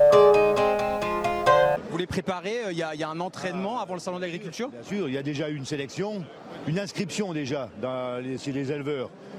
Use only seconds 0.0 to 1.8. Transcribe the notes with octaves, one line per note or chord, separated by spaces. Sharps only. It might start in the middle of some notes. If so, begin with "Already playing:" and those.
Already playing: D3
G#3 D5
D#4
G#3 C4
C4
F3 F4
F4
D3 C5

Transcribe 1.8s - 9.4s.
Vous les préparez Il y, a, un entraînement avant le salon de l'agriculture? Bien sûr, il y a déjà une sélection, une inscription déjà dans les, chez les éleveurs.